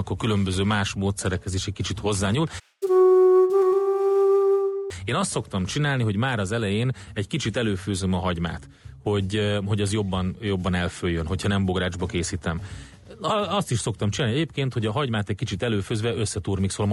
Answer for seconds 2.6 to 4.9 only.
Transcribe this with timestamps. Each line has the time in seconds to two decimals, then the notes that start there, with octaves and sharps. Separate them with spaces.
2.83 G4
2.88 F#4
3.51 G4
3.62 F#4
3.73 G4